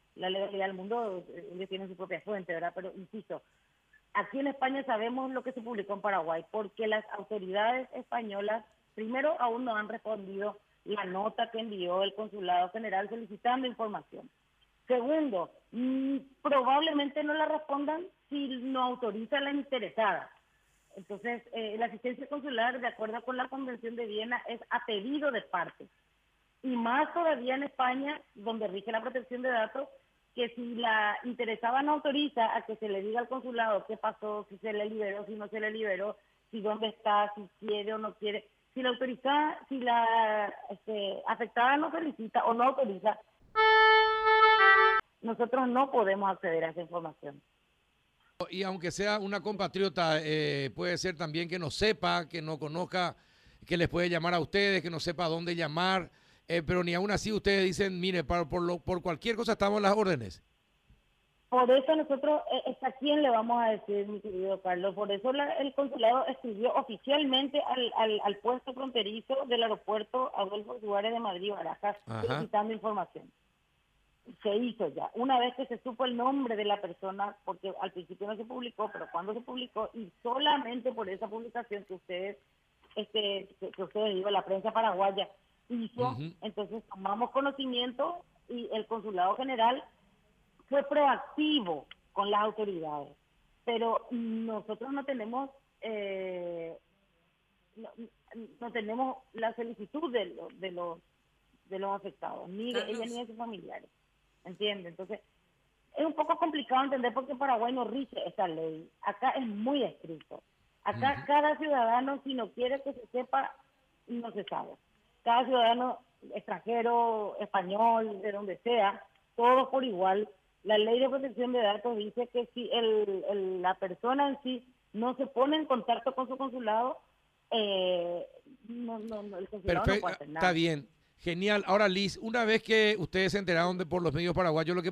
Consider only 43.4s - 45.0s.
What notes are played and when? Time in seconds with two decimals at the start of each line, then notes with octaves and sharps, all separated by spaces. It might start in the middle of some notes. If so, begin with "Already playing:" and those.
43.57 A4
44.25 A4
44.42 A4
44.59 G4
44.76 A4